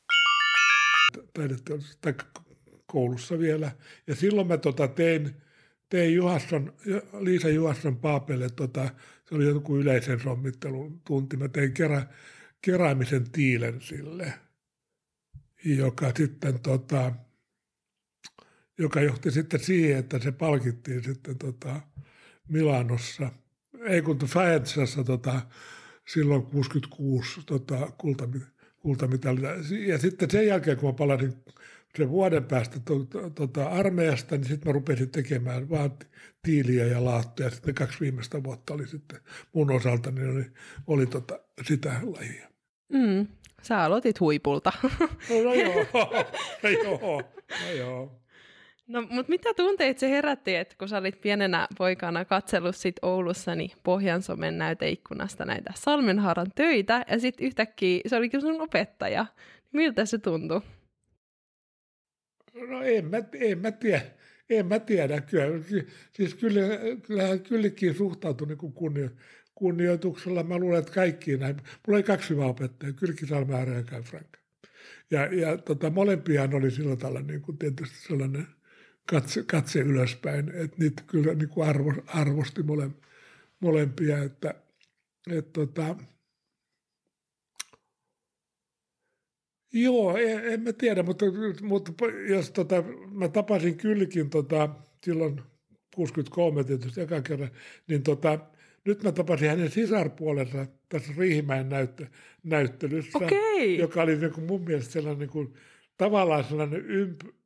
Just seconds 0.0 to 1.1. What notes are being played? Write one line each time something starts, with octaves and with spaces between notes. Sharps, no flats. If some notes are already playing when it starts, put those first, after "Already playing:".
F6 C#7 F7 F#7
D6
A6
F6 A6 C#7 D#7 E7
G#6 D7
D#6 A6 C#7 F7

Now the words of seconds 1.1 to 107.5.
taidette, tai koulussa vielä. Ja silloin mä tota tein, tein Juhasson, Liisa Juhasson Paapelle, tota, se oli joku yleisen sommittelun tunti. Mä tein kerä, keräämisen tiilen sille, joka sitten tota, joka johti sitten siihen, että se palkittiin sitten tota Milanossa, ei kun Faensassa tota, silloin 66 tota, kultamit, kultamitalilla. Ja sitten sen jälkeen, kun mä palasin sen vuoden päästä to, to, tota armeijasta, niin sitten mä rupesin tekemään vaan tiiliä ja laattoja. Sitten kaksi viimeistä vuotta oli sitten mun osalta, niin oli, oli tota, sitä lajia. Mm, sä aloitit huipulta. No, no joo, no joo, no joo. No, mutta mitä tunteet se herätti, että kun sä olit pienenä poikana katsellut sit Oulussa niin Pohjansomen näyteikkunasta näitä Salmenhaaran töitä, ja sitten yhtäkkiä se olikin sun opettaja. Miltä se tuntui? No en mä, en mä tiedä. En mä tiedä. Kyllä, siis kyllä, kyllähän kylläkin suhtautui niin kunnio, kunnioituksella. Mä luulen, että kaikkiin näin. Mulla oli kaksi hyvää opettajaa, Kylki Salmäärä ja Kai Frank. Ja, ja tota, molempiaan oli sillä tavalla niin kuin tietysti sellainen katse, katse ylöspäin, että niitä kyllä niin kuin arvo, arvosti mole, molempia, että, että tota, Joo, en, en mä tiedä, mutta, mutta jos tota, mä tapasin kylläkin tota, silloin 63 tietysti eka kerran, niin tota, nyt mä tapasin hänen sisarpuolensa tässä Riihimäen näyttö, näyttelyssä, okay. joka oli niin kuin mun mielestä sellainen niin kuin, tavallaan sellainen ymp,